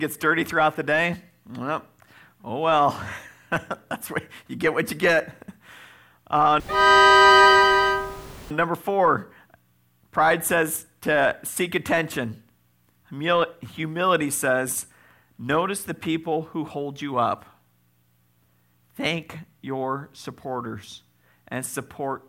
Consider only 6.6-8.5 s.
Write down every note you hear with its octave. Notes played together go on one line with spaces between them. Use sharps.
G4 D#5 B5 G6